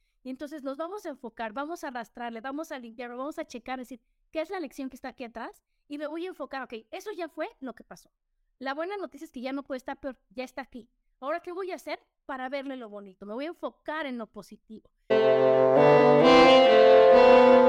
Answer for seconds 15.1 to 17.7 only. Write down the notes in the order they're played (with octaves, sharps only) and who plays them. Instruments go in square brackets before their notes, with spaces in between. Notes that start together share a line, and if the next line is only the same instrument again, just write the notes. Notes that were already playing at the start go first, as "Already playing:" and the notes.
Already playing: [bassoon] C3 [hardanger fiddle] A3
[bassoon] D3 [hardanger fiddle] B3
[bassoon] D3
[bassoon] E3 [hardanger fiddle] C4
[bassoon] F3
[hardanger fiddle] A3
B3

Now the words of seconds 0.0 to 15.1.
Y entonces nos vamos a enfocar, vamos a arrastrarle, vamos a limpiar, vamos a checar, decir, ¿qué es la lección que está aquí atrás? Y me voy a enfocar, ok, eso ya fue lo que pasó. La buena noticia es que ya no puede estar peor, ya está aquí. Ahora, ¿qué voy a hacer para verle lo bonito? Me voy a enfocar en lo positivo.